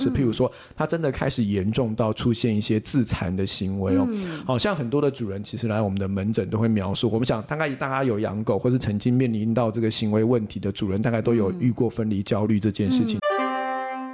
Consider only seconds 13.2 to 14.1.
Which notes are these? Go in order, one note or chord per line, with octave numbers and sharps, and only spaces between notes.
D5
G4
C4